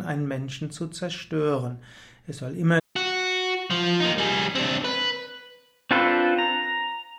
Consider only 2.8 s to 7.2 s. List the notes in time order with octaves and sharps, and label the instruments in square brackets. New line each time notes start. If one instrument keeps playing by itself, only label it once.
[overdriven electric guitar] F#4
F3
A#3 D#4
G3 G#4
C4 D4
B4
[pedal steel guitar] C4 D4 F4 A4 B4
A#5